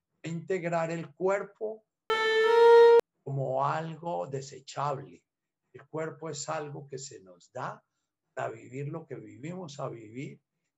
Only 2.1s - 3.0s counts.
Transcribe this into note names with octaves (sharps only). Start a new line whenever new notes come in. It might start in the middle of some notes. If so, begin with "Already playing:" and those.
Already playing: A4
A#4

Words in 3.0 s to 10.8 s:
como algo desechable, el cuerpo es algo que se nos da para vivir lo que vivimos a vivir,